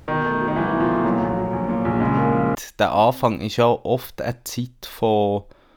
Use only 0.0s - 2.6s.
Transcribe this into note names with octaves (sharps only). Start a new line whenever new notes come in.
B2 D#3
A3
F#3
D#3
C2 E3
B2
F3
A3
A#2 F#3
A#1
F#3
A#1
A#2
A#1
C#3 G#3
A#3
F3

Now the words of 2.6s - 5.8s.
Der Anfang ist ja oft eine Zeit von